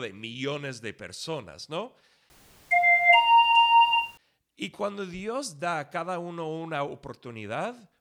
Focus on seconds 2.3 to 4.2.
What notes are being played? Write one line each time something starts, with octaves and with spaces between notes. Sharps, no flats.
F5
A#5
A#5